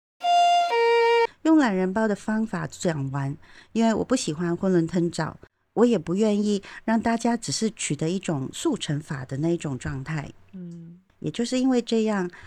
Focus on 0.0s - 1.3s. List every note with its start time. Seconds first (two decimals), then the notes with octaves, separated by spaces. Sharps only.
0.25 F5
0.75 A#4